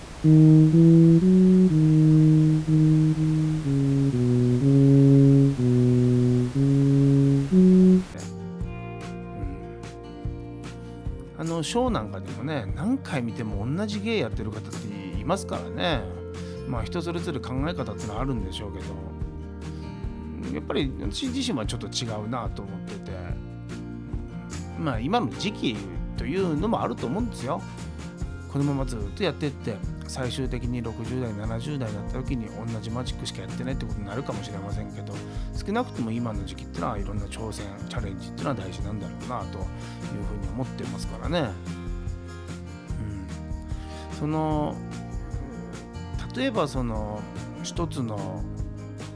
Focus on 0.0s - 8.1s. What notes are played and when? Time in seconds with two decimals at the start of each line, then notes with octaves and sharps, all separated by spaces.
0.24 D#3
0.73 E3
1.22 F#3
1.70 D#3
2.68 D#3
3.16 D#3
3.65 C#3
4.13 B2
4.62 C#3
5.59 B2
6.56 C#3
7.52 F#3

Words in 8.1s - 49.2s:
うん。あのショーなんかでもね何回見ても同じ芸やってる方っていますからね。まあ人それぞれ考え方ってのはあるんでしょうけど。やっぱり私自身はちょっと違うなと思ってて。まあ今の時期というのもあると思うんですよ。このままずっとやってって 最終的に60代70代になった時に同じマジックしかやってないってことになるかもしれませんけど 少なくとも今の時期ってのはいろんな挑戦チャレンジっていうのは大事なんだろうなというふうに思ってますからね。うん、その例えばその一つの